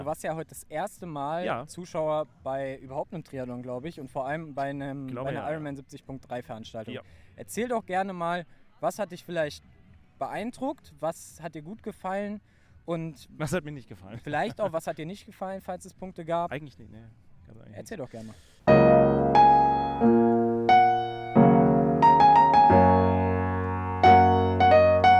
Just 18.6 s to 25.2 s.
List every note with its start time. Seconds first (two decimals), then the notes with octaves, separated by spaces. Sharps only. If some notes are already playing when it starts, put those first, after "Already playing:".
18.67 C#2 C#3 F#3 A#3 D#5
19.35 G#5
20.01 A#2 A#3
20.69 F#5
21.35 D#2 C#3 F#3 A#3
22.02 A#5
22.20 G#5
22.36 A#5
22.54 G#5
22.70 F#2 F#3 A#3
24.03 F#2 F#3 A#3 F#5
24.60 F#5
24.71 D#5
25.04 F#5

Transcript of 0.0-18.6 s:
Du warst ja heute das erste Mal Ja. Zuschauer bei überhaupt einem Triathlon, glaube ich, und vor allem bei, einem, Glaube, bei einer ja. Ironman 70.3 Veranstaltung. Erzähl doch gerne mal, was hat dich vielleicht beeindruckt, was hat dir gut gefallen und das hat mir nicht gefallen. vielleicht auch, was hat dir nicht gefallen, falls es Punkte gab. Eigentlich nicht, ne. Erzähl doch gerne mal,